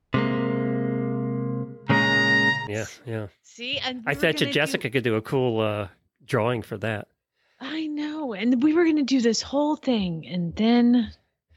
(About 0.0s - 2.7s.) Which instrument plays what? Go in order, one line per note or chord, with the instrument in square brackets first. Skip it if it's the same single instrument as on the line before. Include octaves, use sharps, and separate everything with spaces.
[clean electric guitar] C3 G#3 A#3
[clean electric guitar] A#2 C#3 G#3 [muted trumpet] A#5